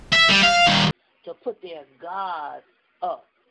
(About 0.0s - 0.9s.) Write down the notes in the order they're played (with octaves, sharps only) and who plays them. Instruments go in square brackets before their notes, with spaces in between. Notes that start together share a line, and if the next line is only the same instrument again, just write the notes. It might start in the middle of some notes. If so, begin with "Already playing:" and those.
[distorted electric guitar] E5
G3
F5
D#3 G3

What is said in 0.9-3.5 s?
to put their God up